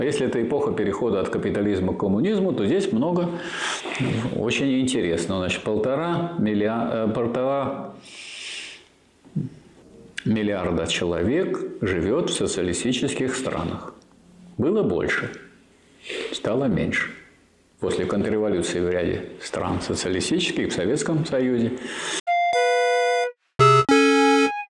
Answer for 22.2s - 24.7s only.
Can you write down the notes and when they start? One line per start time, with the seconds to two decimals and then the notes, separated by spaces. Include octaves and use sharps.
22.26 F5
22.53 B4 F5
23.59 C3 G#4 E6
23.89 C#4 A4 G#5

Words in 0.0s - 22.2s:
Если это эпоха перехода от капитализма к коммунизму, то здесь много очень интересного. Значит, полтора, миллиарда, э, полтора миллиарда человек живет в социалистических странах. Было больше, стало меньше. После контрреволюции в ряде стран социалистических, в Советском Союзе.